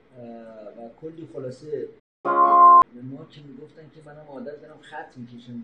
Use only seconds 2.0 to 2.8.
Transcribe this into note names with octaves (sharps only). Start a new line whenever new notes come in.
G#3 C#4 F4
C6 C#6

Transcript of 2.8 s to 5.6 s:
به ما که می‌گفتن که منم عادت دارم خط می‌کشم